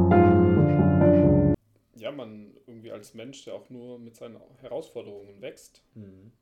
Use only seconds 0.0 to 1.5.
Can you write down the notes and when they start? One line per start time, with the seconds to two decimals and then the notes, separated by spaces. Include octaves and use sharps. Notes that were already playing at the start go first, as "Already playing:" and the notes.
Already playing: F#2 F3
0.11 G#2 F4 F5
0.33 F3
0.57 D3
0.79 F#2
1.00 F3 D4 D5
1.23 C#2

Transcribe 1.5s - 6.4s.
ja, man irgendwie als Mensch ja auch nur mit seinen Herausforderungen wächst. Mhm.